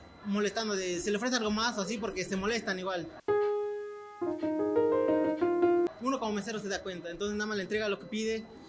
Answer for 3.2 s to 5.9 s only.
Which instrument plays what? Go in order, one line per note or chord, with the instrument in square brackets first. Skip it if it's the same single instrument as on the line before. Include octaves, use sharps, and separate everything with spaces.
[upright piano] G#4
F4
D#4
D#4
G#4
A#4
C5
D#4
D#4
F4
F4